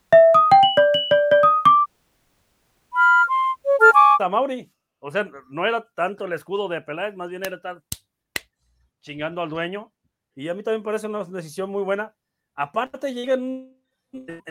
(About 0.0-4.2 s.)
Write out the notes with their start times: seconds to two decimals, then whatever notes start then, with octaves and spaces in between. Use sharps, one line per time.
0.13 E5
0.34 D#6
0.52 G5
0.63 F#7
0.77 D5
0.94 F#7
1.11 D5
1.31 D5
1.43 D#6
1.65 D6
2.94 B5 F6
3.28 C6
3.65 C#5
3.80 A4 A5 F6
3.93 G#5 C#6 D6